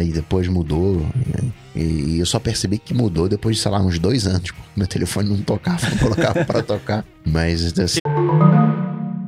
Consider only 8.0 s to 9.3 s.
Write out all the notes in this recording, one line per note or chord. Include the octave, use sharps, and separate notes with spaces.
D3
F4
D#3
F#3
A3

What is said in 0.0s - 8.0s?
E depois mudou. Né? E, eu só percebi que mudou depois de, sei lá, uns dois anos. Meu telefone não tocava, não colocava pra tocar. Mas assim.